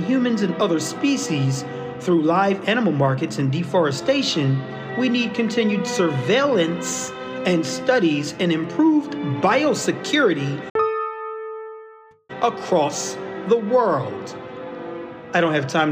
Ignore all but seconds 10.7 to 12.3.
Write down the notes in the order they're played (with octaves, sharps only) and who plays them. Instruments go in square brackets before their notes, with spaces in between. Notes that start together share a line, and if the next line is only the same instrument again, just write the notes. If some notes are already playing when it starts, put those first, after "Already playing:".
[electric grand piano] A4 D#6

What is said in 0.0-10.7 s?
humans and other species through live animal markets and deforestation, we need continued surveillance and studies and improved biosecurity